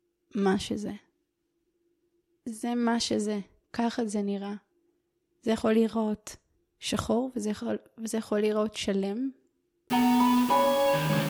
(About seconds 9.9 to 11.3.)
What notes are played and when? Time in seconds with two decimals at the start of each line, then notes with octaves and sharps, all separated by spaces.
9.91 B3 A4 F#5 A#5
10.20 B5
10.50 D4 C#5 G#5 B5
10.93 D#2
11.09 G#2 C#3 C#5